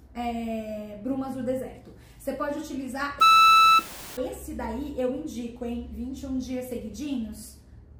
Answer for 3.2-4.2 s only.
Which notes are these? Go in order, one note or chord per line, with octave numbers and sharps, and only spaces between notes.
E6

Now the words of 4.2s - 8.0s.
esse daí, eu indico, hein? 21 dias seguidinhos